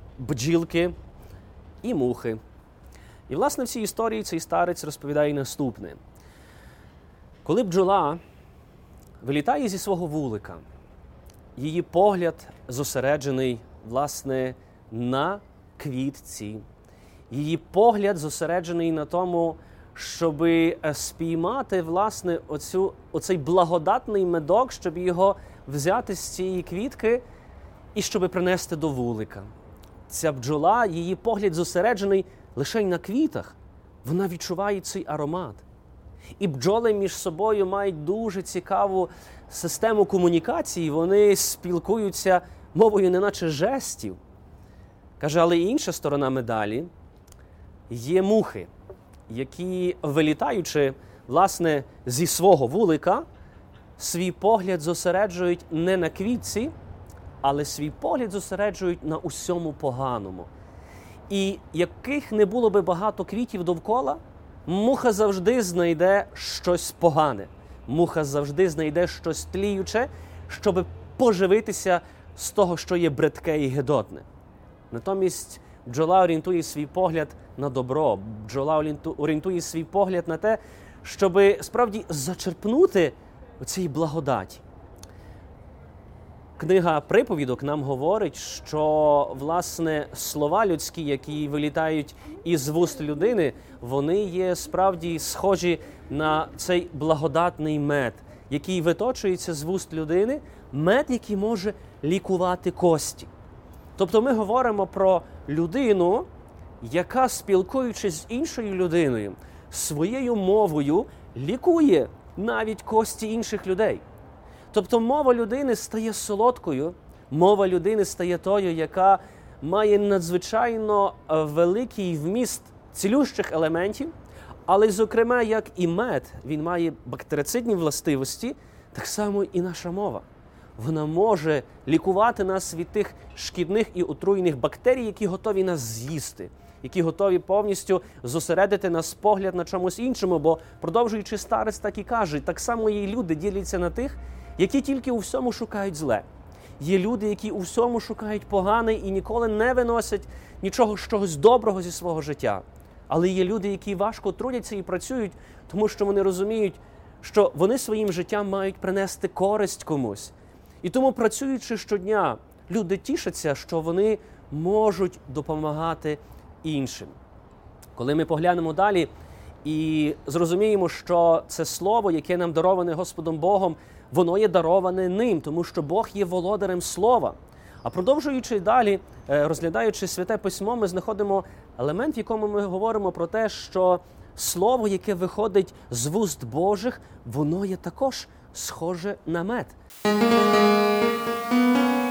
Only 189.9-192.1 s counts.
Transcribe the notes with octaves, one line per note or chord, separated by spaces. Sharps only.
G#3
A#3
A#3
G#3
G#3
A#3
A#3
B3
C#4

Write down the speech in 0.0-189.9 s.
бджілки і мухи. І, власне, в цій історії цей старець розповідає наступне: коли бджола вилітає зі свого вулика. Її погляд зосереджений, власне, на квітці. Її погляд зосереджений на тому, щоб е, спіймати власне, оцю, оцей благодатний медок, щоб його взяти з цієї квітки і щоб принести до вулика. Ця бджола, її погляд зосереджений лише на квітах. Вона відчуває цей аромат. І бджоли між собою мають дуже цікаву систему комунікації. Вони спілкуються мовою, неначе жестів. Каже, але інша сторона медалі є мухи, які, вилітаючи власне, зі свого вулика, свій погляд зосереджують не на квітці, але свій погляд зосереджують на усьому поганому. І яких не було би багато квітів довкола. Муха завжди знайде щось погане. Муха завжди знайде щось тліюче, щоб поживитися з того, що є бридке і гедотне. Натомість бджола орієнтує свій погляд на добро, бджола орієнтує свій погляд на те, щоб справді зачерпнути цієї благодаті. Книга приповідок нам говорить, що власне слова людські, які вилітають із вуст людини, вони є справді схожі на цей благодатний мед, який виточується з вуст людини, мед, який може лікувати кості. Тобто ми говоримо про людину, яка, спілкуючись з іншою людиною, своєю мовою лікує навіть кості інших людей. Тобто мова людини стає солодкою, мова людини стає тою, яка має надзвичайно е, великий вміст цілющих елементів, але, зокрема, як і мед, він має бактерицидні властивості, так само і наша мова. Вона може лікувати нас від тих шкідних і отруйних бактерій, які готові нас з'їсти, які готові повністю зосередити нас погляд на чомусь іншому. Бо продовжуючи старець, так і каже, так само і люди діляться на тих які тільки у всьому шукають зле. Є люди, які у всьому шукають погане і ніколи не виносять нічого чогось доброго зі свого життя. Але є люди, які важко трудяться і працюють, тому що вони розуміють, що вони своїм життям мають принести користь комусь. І тому, працюючи щодня, люди тішаться, що вони можуть допомагати іншим. Коли ми поглянемо далі і зрозуміємо, що це слово, яке нам дароване Господом Богом, воно є дароване ним, тому що Бог є володарем слова. А продовжуючи далі, е, розглядаючи святе письмо, ми знаходимо елемент, в якому ми говоримо про те, що слово, яке виходить з вуст Божих, воно є також схоже на мед.